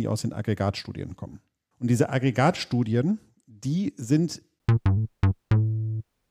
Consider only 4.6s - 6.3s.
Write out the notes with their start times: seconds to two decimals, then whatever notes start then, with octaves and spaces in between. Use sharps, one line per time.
4.68 A#2
4.86 G2
4.97 A2
5.23 G2
5.51 A2